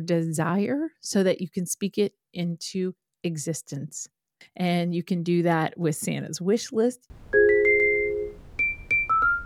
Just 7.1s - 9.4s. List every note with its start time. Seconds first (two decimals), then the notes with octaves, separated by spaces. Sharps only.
7.33 F4 G#4 C5 G#6
7.49 B6
7.65 C7
7.80 C7
8.59 D7
8.91 D7
9.10 E6
9.22 F6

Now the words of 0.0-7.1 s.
desire so that you can speak it into existence. And you can do that with Santa's wish list.